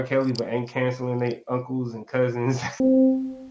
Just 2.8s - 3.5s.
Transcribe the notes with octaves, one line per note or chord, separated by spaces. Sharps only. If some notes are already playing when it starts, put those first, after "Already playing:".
Already playing: C4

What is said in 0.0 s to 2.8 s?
Kelly, but ain't canceling their uncles and cousins